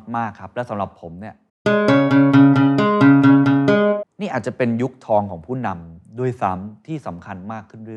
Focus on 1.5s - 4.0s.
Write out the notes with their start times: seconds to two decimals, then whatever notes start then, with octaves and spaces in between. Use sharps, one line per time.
1.66 G#3
1.88 C#3 C#5
2.11 C#3
2.33 C#3
2.56 C#3
2.78 G#3
3.01 C#3
3.23 C#3
3.46 C#3
3.68 G#3